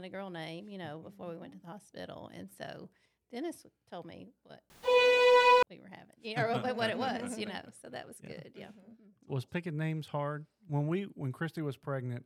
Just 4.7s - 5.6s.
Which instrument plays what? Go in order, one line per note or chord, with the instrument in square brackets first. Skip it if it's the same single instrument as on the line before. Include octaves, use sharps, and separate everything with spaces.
[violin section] B4